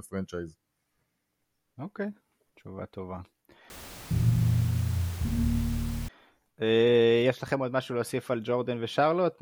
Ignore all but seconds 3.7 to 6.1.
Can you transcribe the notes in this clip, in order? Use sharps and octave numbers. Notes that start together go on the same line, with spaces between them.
F2 A#2 E3
D1 A#3